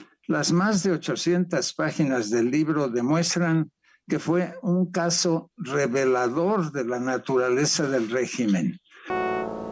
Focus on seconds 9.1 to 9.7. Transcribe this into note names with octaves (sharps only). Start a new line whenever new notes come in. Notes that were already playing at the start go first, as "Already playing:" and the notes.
Already playing: A1 G#2 F#3 A3 F#4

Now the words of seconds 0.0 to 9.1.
las más de 800 páginas del libro demuestran que fue un caso revelador de la naturaleza del régimen